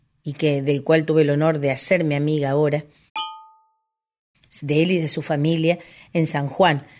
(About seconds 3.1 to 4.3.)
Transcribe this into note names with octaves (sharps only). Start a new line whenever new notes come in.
A5 D#6 F#7 G7